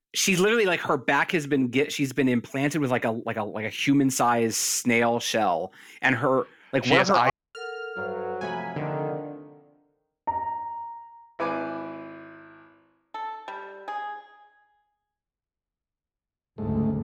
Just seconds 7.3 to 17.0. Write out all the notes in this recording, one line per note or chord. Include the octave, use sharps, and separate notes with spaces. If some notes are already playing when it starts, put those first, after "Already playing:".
A4 A#4 F#5 F6
G2 F#3 A4 C5
C3 F3 A3 G#5 A#5 B5
D3 D#3
A#5
G#1 E4 B4 G#5 D6
A4
G3
G#4
F#1 D2 G#2 A3